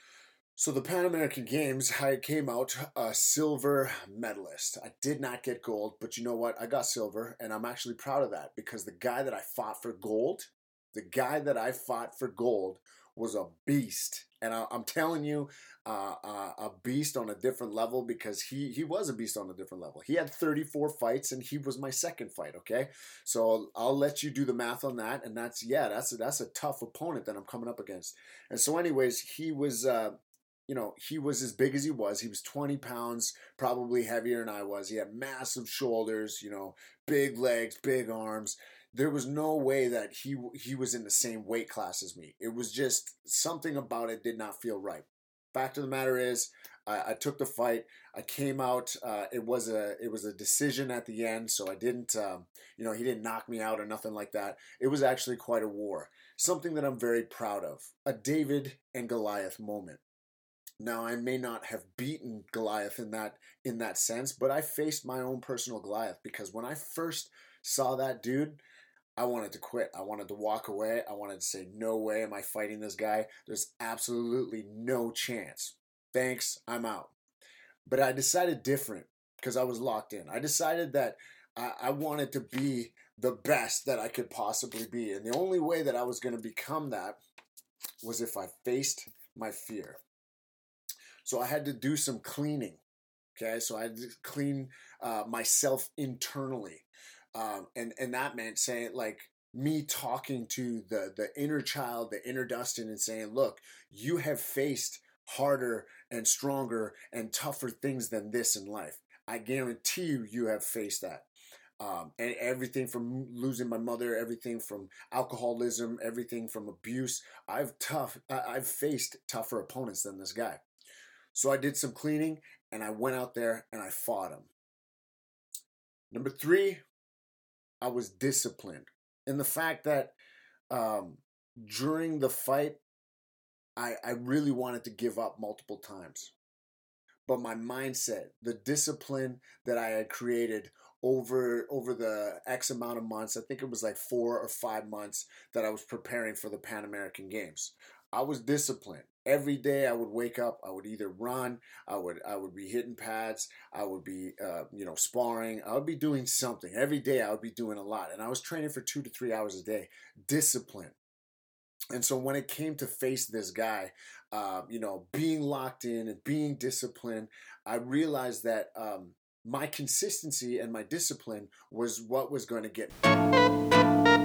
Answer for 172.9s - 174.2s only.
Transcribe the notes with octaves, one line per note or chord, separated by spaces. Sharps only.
A2 F3 A#3 D4 C#5
C5
B4
A2 F3 A#3 D4 B4
A#4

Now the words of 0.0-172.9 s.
So the Pan American Games, I came out a silver medalist. I did not get gold, but you know what? I got silver, and I'm actually proud of that because the guy that I fought for gold, the guy that I fought for gold was a beast. And I, am telling you, uh, uh, a beast on a different level because he he was a beast on a different level. He had 34 fights, and he was my second fight. Okay, so I'll let you do the math on that, and that's yeah, that's a, that's a tough opponent that I'm coming up against. And so, anyways, he was uh, you know, he was as big as he was. He was 20 pounds, probably heavier than I was. He had massive shoulders, you know, big legs, big arms. There was no way that he he was in the same weight class as me. It was just something about it did not feel right. Fact of the matter is, I, I took the fight. I came out. Uh, it was a it was a decision at the end, so I didn't, um, you know, he didn't knock me out or nothing like that. It was actually quite a war. Something that I'm very proud of. A David and Goliath moment Now I may not have beaten Goliath in that in that sense, but I faced my own personal Goliath because when I first saw that dude, I wanted to quit. I wanted to walk away. I wanted to say, "No way am I fighting this guy. There's absolutely no chance. Thanks, I'm out." But I decided different because I was locked in. I decided that I, I wanted to be the best that I could possibly be, and the only way that I was going to become that was if I faced my fear. So I had to do some cleaning. Okay, so I had to clean uh, myself internally, um, and and that meant saying like me talking to the the inner child, the inner Dustin, and saying, "Look, you have faced harder and stronger and tougher things than this in life. I guarantee you, you have faced that." Um, and everything from losing my mother, everything from alcoholism, everything from abuse. I've tough. I've faced tougher opponents than this guy. So I did some cleaning and I went out there and I fought him. Number three, I was disciplined. And the fact that um, during the fight, I, I really wanted to give up multiple times. But my mindset, the discipline that I had created over over the X amount of months, I think it was like four or five months that I was preparing for the Pan American Games. I was disciplined every day I would wake up, I would either run, I would I would be hitting pads, I would be uh, you know sparring, I would be doing something every day. I would be doing a lot, and I was training for two to three hours a day. Discipline. And so when it came to face this guy, uh, you know, being locked in and being disciplined, I realized that um, my consistency and my discipline was what was going to get